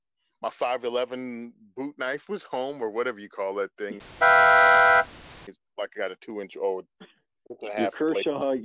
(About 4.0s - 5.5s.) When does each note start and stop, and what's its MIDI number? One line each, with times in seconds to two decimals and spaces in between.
4.21 5.00 71
4.21 5.00 76
4.21 5.00 77
4.21 5.00 79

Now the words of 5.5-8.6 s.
It's like I got a two inch old. Your Kershaw, plate.